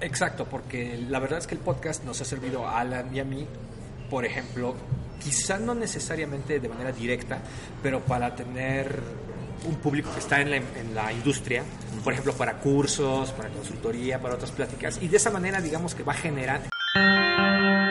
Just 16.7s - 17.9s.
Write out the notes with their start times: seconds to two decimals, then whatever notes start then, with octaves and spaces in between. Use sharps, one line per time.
16.72 F6
16.80 G6
16.88 A6
16.95 G3 A#6
17.17 F4
17.38 G3
17.59 G3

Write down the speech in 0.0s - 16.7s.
Exacto, porque la verdad es que el podcast nos ha servido a Alan y a mí, por ejemplo, quizá no necesariamente de manera directa, pero para tener un público que está en la, en la industria, por ejemplo, para cursos, para consultoría, para otras pláticas, y de esa manera, digamos que va a generar,